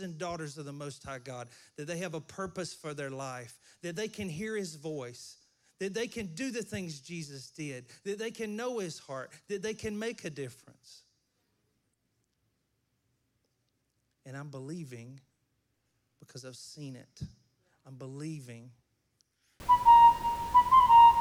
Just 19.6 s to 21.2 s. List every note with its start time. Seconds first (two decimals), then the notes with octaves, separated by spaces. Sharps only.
19.69 B5
19.86 A#5
20.54 B5
20.71 C6
20.80 B5
20.88 A#5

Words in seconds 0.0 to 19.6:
and daughters of the Most High God, that they have a purpose for their life, that they can hear His voice that they can do the things Jesus did, that they can know his heart, that they can make a difference. And I'm believing because I've seen it. I'm believing